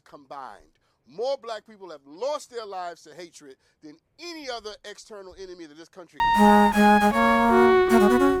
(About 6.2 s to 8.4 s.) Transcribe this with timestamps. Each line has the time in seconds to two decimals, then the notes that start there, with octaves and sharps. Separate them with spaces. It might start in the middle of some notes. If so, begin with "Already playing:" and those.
Already playing: A#5
6.36 G#3
6.74 G#3 G#5
7.01 G#3
7.13 A#3 C#5
7.52 F#4
7.90 A#3 F#4
8.00 G#3
8.10 B3
8.20 C#4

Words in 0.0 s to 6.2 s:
combined. More black people have lost their lives to hatred than any other external enemy that this country